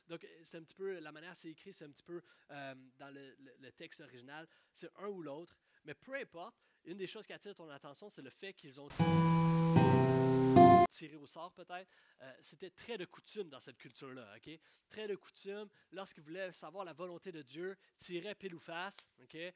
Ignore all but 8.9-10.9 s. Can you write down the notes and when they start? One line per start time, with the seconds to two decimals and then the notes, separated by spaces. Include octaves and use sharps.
8.99 E3
9.76 C3
10.56 F4